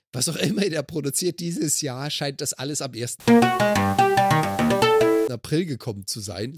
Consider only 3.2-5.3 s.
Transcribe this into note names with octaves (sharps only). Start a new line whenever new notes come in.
A#3
F#4
G#3
G2
G4
G3
D#3
G2
D#2
G3
A4
E4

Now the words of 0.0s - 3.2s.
Was auch immer ihr da produziert dieses Jahr, scheint das alles am 1.